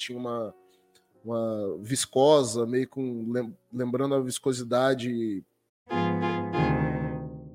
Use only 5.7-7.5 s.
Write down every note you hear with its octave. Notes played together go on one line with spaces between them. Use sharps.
G#2 F3 B3 F4 G#4
F4 G#4
D2 C3 D#3 F4 G#4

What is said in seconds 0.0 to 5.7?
tinha uma, uma viscosa, meio com lembrando a viscosidade,